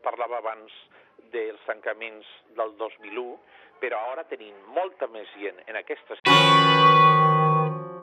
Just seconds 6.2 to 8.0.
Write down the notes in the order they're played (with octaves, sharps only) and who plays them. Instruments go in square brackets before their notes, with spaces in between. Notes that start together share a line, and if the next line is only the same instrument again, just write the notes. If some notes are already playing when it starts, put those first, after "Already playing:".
[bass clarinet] D#3 [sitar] F3 C#4 F#4 [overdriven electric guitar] B4 [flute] C#6